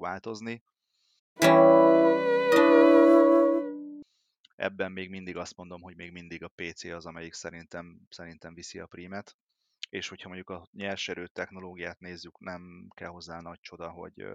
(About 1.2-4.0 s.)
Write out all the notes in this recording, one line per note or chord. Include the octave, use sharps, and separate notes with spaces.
E3 G3 C#4 E4 B4
D4 E4 C#5 D#5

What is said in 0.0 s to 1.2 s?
változni